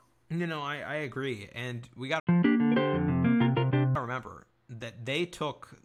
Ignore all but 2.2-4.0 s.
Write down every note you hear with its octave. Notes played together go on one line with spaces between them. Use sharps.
F3
A#3 D4 G4
D3
A#4
D3 G4 C5
F2
C3
A#3
C3 F4 A#4
C3 F4 A#4
C3 D4 G4